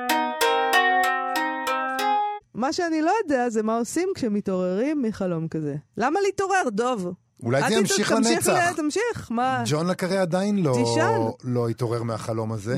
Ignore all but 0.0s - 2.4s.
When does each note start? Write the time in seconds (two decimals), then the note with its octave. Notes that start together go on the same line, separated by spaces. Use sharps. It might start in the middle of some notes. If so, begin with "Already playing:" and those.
Already playing: B3
0.09 D#4
0.41 C4 A#4
0.73 F#4
1.04 C4
1.36 D#4
1.67 C4
1.99 G#4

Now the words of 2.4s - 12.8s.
מה שאני לא יודע זה מה עושים כשמתעוררים מחלום כזה. למה להתעורר, דוב? אולי זה ימשיך לנצח. תמשיך, מה? ג'ון לקרי עדיין לא, לא התעורר מהחלום הזה.